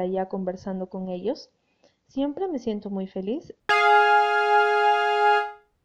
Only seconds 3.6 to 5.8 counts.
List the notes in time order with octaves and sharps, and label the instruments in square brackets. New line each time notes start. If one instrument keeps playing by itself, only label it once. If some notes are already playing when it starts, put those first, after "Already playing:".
[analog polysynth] G#4 F5